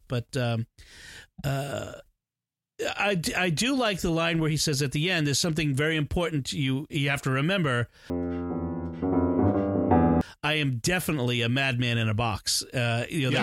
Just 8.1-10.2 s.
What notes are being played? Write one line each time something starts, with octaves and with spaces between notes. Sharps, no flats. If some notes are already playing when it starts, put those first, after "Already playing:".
Already playing: F2
E2
F#2
F2
G#2
G2
G2
F2
E2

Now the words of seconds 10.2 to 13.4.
I am definitely a madman in a box." Uh, you know, Yeah.